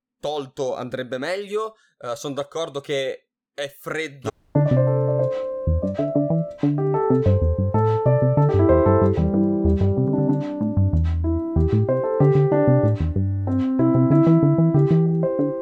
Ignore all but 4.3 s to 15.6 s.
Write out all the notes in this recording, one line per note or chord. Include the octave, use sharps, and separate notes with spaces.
D3 D4
D5
C3
C5
A4
D5
C5
E2
G2 D5
D3 E5
D3 D5
E3
D3
G4
A4
C3 A4
G2 C5
E2
G2
A2 A4
C3 D5
C3
D3 A4
G4
G2
E4
E2 C5
G2 A4
G2 G4
E2 G3
G2 E3
E2 G3
G2 G3
C3 C4
D3
D4
D3
D3 D4
A2
G2
E2
E4
E2 G4
A2
C3 C5
A4
D3 G4
D3
D3 D4
C3
A2
E2
G2
C4
C3 E4
C3
D3 E4
E3
D3
E3
D3 G4
E3
G4
C5
D3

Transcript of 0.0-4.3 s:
tolto andrebbe meglio, uh, sono d'accordo che è freddo.